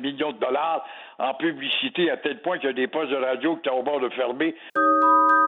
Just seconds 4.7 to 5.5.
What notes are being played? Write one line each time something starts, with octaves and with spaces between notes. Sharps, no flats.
D#4 G4 C#5 D#6 G6
B5 D#6
D#6 G6